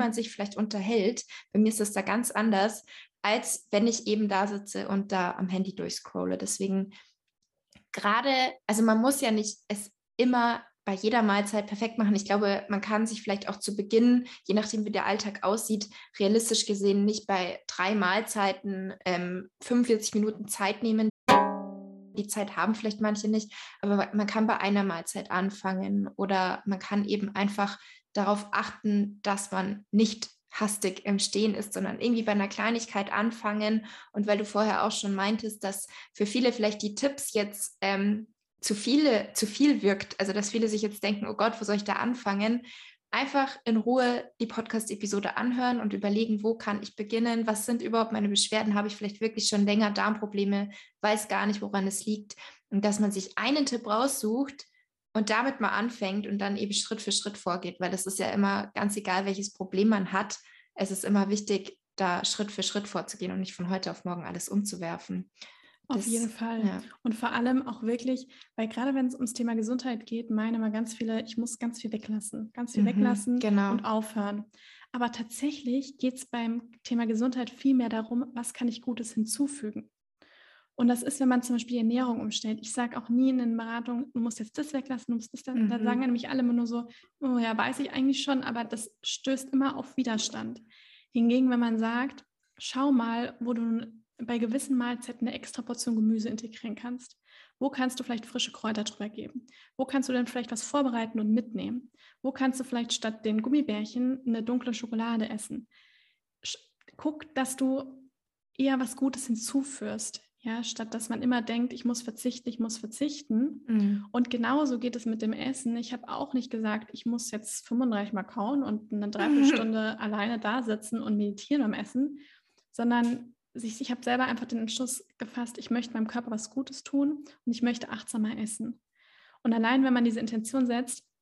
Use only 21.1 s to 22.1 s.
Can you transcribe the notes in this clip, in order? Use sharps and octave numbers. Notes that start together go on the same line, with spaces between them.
G3 C#4 G#4 D5 D#5 G5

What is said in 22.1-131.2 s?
Die Zeit haben vielleicht manche nicht, aber man kann bei einer Mahlzeit anfangen oder man kann eben einfach darauf achten, dass man nicht hastig im Stehen ist, sondern irgendwie bei einer Kleinigkeit anfangen. Und weil du vorher auch schon meintest, dass für viele vielleicht die Tipps jetzt ähm, zu viele, zu viel wirkt, also dass viele sich jetzt denken, oh Gott, wo soll ich da anfangen? Einfach in Ruhe die Podcast-Episode anhören und überlegen, wo kann ich beginnen? Was sind überhaupt meine Beschwerden? Habe ich vielleicht wirklich schon länger Darmprobleme? Weiß gar nicht, woran es liegt. Und dass man sich einen Tipp raussucht und damit mal anfängt und dann eben Schritt für Schritt vorgeht, weil das ist ja immer ganz egal, welches Problem man hat. Es ist immer wichtig, da Schritt für Schritt vorzugehen und nicht von heute auf morgen alles umzuwerfen. Auf das, jeden Fall. Ja. Und vor allem auch wirklich, weil gerade wenn es ums Thema Gesundheit geht, meine immer ganz viele, ich muss ganz viel weglassen, ganz viel mhm, weglassen genau. und aufhören. Aber tatsächlich geht es beim Thema Gesundheit viel mehr darum, was kann ich Gutes hinzufügen. Und das ist, wenn man zum Beispiel die Ernährung umstellt. Ich sage auch nie in einer Beratung, du musst jetzt das weglassen, du musst das dann. Mhm. Da sagen nämlich alle immer nur so, oh ja, weiß ich eigentlich schon, aber das stößt immer auf Widerstand. Hingegen, wenn man sagt, schau mal, wo du bei gewissen Mahlzeiten eine extra Portion Gemüse integrieren kannst? Wo kannst du vielleicht frische Kräuter drüber geben? Wo kannst du denn vielleicht was vorbereiten und mitnehmen? Wo kannst du vielleicht statt den Gummibärchen eine dunkle Schokolade essen? Guck, dass du eher was Gutes hinzuführst. Ja, statt dass man immer denkt, ich muss verzichten, ich muss verzichten. Mhm. Und genauso geht es mit dem Essen. Ich habe auch nicht gesagt, ich muss jetzt 35 Mal kauen und eine Dreiviertelstunde alleine da sitzen und meditieren am Essen, sondern ich, ich habe selber einfach den Entschluss gefasst, ich möchte meinem Körper was Gutes tun und ich möchte achtsamer essen. Und allein, wenn man diese Intention setzt,